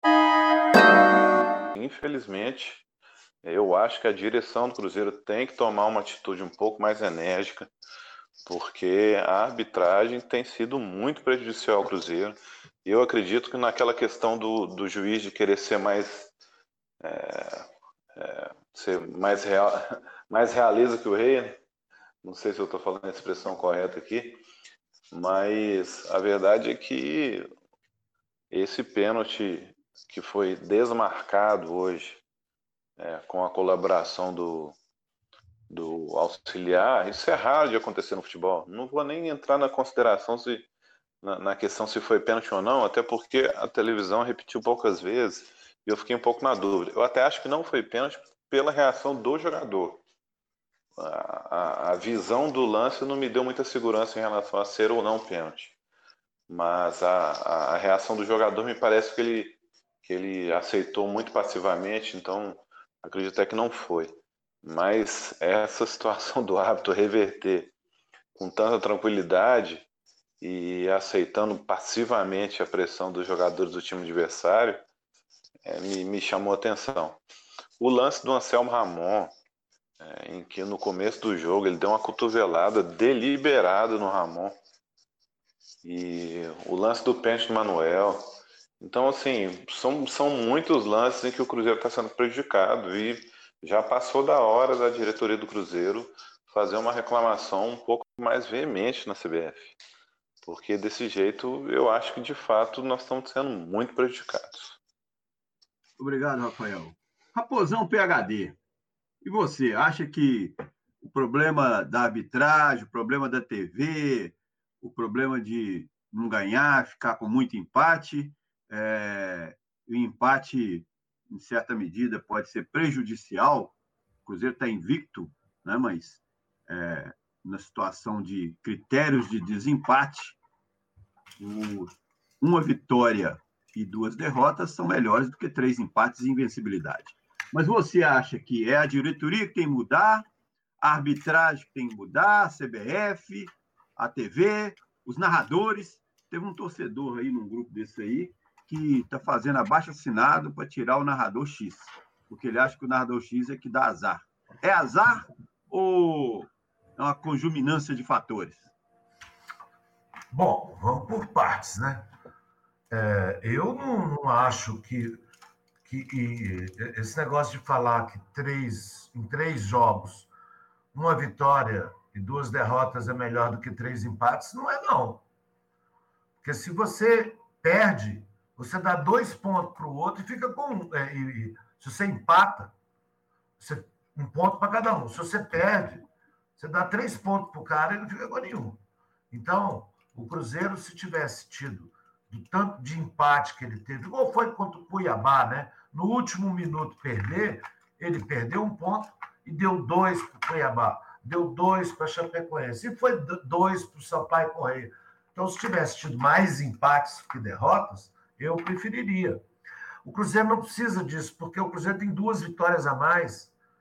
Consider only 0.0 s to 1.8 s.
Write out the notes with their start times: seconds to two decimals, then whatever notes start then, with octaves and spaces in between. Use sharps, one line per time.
0.04 D#4 D#5 F5 G#5 B5
0.74 G3 A3 B3 D4 F#4 D#5 E6 G6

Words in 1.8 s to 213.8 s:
Infelizmente, eu acho que a direção do Cruzeiro tem que tomar uma atitude um pouco mais enérgica, porque a arbitragem tem sido muito prejudicial ao Cruzeiro. Eu acredito que naquela questão do, do juiz de querer ser mais é, é, ser mais real, mais realeza que o rei, né? não sei se eu estou falando a expressão correta aqui, mas a verdade é que esse pênalti que foi desmarcado hoje, é, com a colaboração do, do auxiliar, isso é raro de acontecer no futebol. Não vou nem entrar na consideração se na, na questão se foi pênalti ou não, até porque a televisão repetiu poucas vezes e eu fiquei um pouco na dúvida. Eu até acho que não foi pênalti pela reação do jogador a, a, visão do lance não me deu muita segurança em relação a ser ou não pênalti. Mas a, a, reação do jogador me parece que ele, que ele aceitou muito passivamente, então acredito até que não foi. Mas essa situação do hábito reverter com tanta tranquilidade e aceitando passivamente a pressão dos jogadores do time adversário é, me, me chamou a atenção. O lance do Anselmo Ramon, é, em que no começo do jogo ele deu uma cotovelada deliberada no Ramon. E o lance do pênalti do Manuel. Então, assim, são, são muitos lances em que o Cruzeiro está sendo prejudicado. E já passou da hora da diretoria do Cruzeiro fazer uma reclamação um pouco mais veemente na CBF. Porque desse jeito eu acho que de fato nós estamos sendo muito prejudicados. Obrigado, Rafael. Raposão PHD. E você, acha que o problema da arbitragem, o problema da TV, o problema de não ganhar, ficar com muito empate, é, o empate, em certa medida, pode ser prejudicial. O Cruzeiro está invicto, né, mas é, na situação de critérios de desempate, uma vitória e duas derrotas são melhores do que três empates e invencibilidade. Mas você acha que é a diretoria que tem que mudar, a arbitragem que tem que mudar, a CBF, a TV, os narradores? Teve um torcedor aí num grupo desse aí que está fazendo abaixo assinado para tirar o narrador X, porque ele acha que o narrador X é que dá azar. É azar ou é uma conjuminância de fatores? Bom, vamos por partes, né? É, eu não, não, acho que que, esse negócio de falar que três, em três jogos, uma vitória e duas derrotas é melhor do que três empates, não é não. Porque se você perde, você dá dois pontos para o outro e fica com. É, e, se você empata, você, um ponto para cada um. Se você perde, você dá três pontos para o cara e não fica com nenhum. Então, o Cruzeiro, se tivesse tido do tanto de empate que ele teve, igual foi contra o Cuiabá, né? no último minuto perder, ele perdeu um ponto e deu dois para o Cuiabá, deu dois para Chapecoense, e foi dois para o Sampaio Correia. Então, se tivesse tido mais empates que derrotas, eu preferiria. O Cruzeiro não precisa disso, porque o Cruzeiro tem duas vitórias a mais,